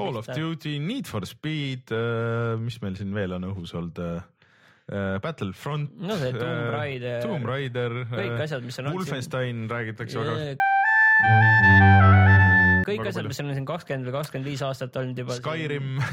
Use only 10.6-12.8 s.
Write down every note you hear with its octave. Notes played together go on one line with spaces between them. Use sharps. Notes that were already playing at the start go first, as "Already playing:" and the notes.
Already playing: G5
A5
A2 G5
A5
G2 A5
G5
E5
F#5
A5
F#2 A5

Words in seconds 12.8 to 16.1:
kõik asjad, mis on siin kakskümmend või kakskümmend viis aastat olnud juba. Skyrim.